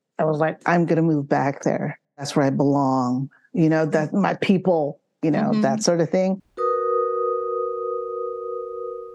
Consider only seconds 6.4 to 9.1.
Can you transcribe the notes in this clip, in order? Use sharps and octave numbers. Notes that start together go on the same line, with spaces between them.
F#4 A#4 B4 D#6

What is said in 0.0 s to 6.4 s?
I was like, I'm going to move back there. That's where I belong. You know, that my people, you know, mm-hmm. that sort of thing.